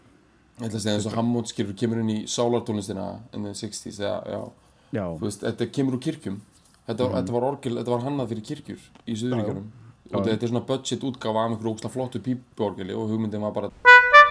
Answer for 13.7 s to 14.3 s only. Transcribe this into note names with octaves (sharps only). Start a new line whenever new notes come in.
B4
D5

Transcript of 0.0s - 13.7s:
ég ætla að segja eins og Hammond skilur kemur inn í sálartónlistina in the 60s eða, já, já, þú veist, þetta kemur úr kirkjum. Þetta, þetta var orgel, þetta var hannað fyrir kirkjur í Suðuríkjunum Já. og þetta er svona budget útgáfa af einhverju ógslag flottu pípuorgeli og hugmyndin var bara